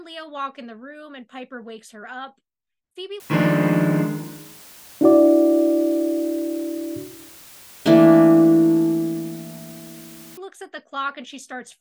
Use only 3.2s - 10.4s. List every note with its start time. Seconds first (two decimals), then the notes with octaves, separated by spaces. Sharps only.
3.31 D#3 F3 G#3 D4
5.01 D4 E4 F#4 D5
7.86 E3 A3 A#3 D4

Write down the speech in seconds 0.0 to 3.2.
Leo walk in the room, and Piper wakes her up. Phoebe